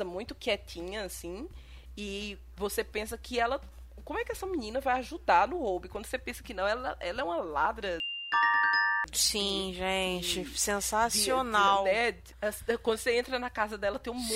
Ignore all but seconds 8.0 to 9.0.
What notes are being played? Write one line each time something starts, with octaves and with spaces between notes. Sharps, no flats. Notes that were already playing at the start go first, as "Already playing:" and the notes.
Already playing: F7
A#5 D6 G6 A6
A#6
A6
G6
A6